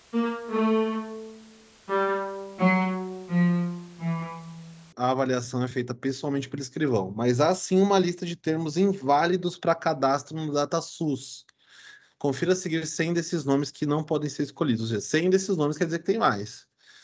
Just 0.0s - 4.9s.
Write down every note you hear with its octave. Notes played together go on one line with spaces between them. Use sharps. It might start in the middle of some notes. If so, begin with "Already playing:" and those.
A#3
A3
G3
F#3
F3
E3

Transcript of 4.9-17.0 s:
A avaliação é feita pessoalmente pelo escrivão, mas há sim uma lista de termos inválidos para cadastro no DataSUS. Confira a seguir 100 desses nomes que não podem ser escolhidos. Ou seja, 100 desses nomes quer dizer que tem mais.